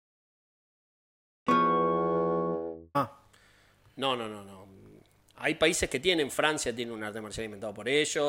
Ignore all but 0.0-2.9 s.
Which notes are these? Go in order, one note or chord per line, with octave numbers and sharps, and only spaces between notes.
E2 F3 B3 C#6